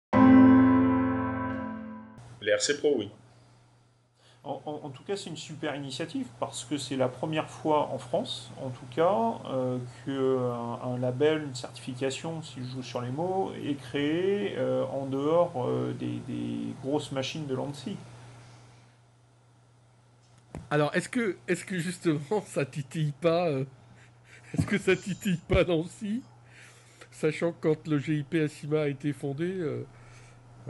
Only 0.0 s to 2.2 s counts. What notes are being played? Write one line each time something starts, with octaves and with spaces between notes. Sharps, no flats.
F2 A2 A3 C4 B5 C6